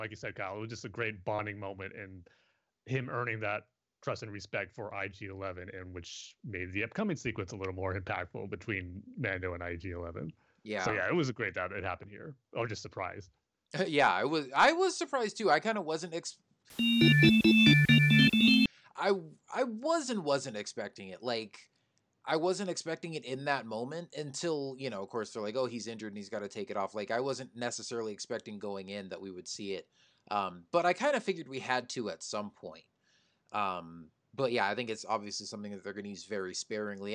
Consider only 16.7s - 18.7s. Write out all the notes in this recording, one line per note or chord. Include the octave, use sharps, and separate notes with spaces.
A#3
D3 E4
A3 E4
A3 E4
D3 D4
D3 A#3
A3
C4
A3
A#3
C4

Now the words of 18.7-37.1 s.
I I was and wasn't expecting it. Like I wasn't expecting it in that moment until, you know, of course they're like, "Oh, he's injured and he's got to take it off." Like I wasn't necessarily expecting going in that we would see it. Um, but I kind of figured we had to at some point. Um, but yeah, I think it's obviously something that they're going to use very sparingly.